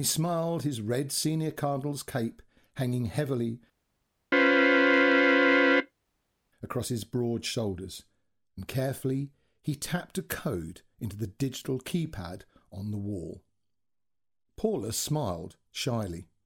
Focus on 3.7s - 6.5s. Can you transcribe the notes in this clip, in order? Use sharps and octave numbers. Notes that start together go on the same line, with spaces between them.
C#4 F4 B4 C5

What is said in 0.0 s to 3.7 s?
he smiled his red senior cardinal's cape hanging heavily